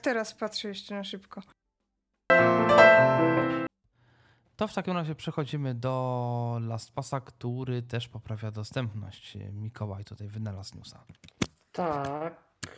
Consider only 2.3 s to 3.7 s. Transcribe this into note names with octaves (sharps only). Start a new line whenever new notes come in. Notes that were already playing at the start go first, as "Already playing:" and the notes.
Already playing: F3 C4 C5 E5
A#2
A3
D5
A3 C5 E5
C3
E3
C4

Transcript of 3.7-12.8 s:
To w takim razie przechodzimy do LastPassa, który też poprawia dostępność. Mikołaj tutaj wynalazł newsa. Tak.